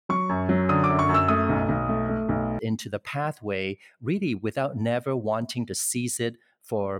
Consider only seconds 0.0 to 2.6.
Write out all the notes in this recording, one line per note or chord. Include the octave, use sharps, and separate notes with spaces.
F#3 C#6
F#2
F#3
D3 D#6
D6
F#2
C#6
F#2
E6
A3 D#6
B1
B1
A3
A3
B1